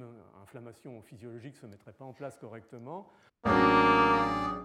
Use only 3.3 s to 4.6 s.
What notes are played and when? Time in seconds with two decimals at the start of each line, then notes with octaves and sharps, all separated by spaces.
3.45 A1 F#3 A#3 D4 G#4 D5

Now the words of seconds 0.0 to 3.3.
inflammation physiologique ne se mettrait pas en place correctement,